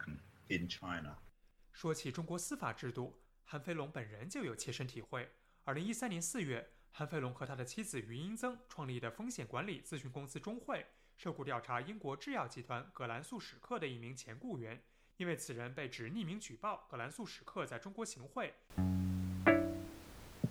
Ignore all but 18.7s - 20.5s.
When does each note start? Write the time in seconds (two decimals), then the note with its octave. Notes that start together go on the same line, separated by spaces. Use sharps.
18.78 F#2
19.47 D4 E4 C#5